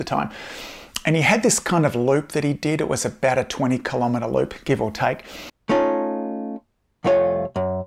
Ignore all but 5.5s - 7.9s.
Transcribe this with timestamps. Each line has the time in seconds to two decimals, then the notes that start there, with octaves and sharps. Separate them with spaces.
5.69 A3 C#4 D#4 F4
7.04 C2 F2 A3 F4 C#5 G#5
7.56 F#2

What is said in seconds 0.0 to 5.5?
time. And he had this kind of loop that he did. It was about a 20 kilometer loop, give or take.